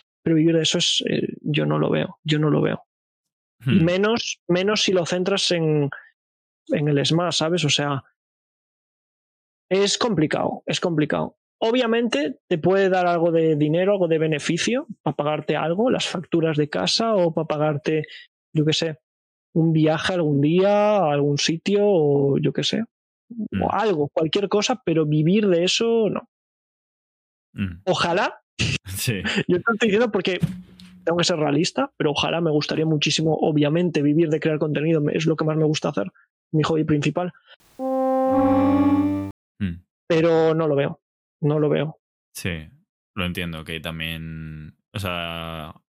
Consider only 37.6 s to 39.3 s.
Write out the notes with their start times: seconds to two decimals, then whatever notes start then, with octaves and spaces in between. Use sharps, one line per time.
37.81 C4
38.31 G2 C#4 D4